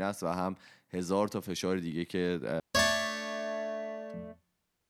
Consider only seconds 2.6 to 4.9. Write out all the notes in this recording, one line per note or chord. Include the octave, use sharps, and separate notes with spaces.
A3 D4 C#5 D5 A5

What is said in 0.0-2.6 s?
است و هم هزار تا فشار دیگه که